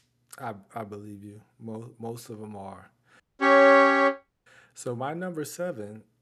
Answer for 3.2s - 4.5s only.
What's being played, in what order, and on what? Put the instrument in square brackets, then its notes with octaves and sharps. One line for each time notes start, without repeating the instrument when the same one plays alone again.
[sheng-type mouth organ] C#4 G4 C#5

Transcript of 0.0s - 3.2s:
I I believe you. Most most of them are.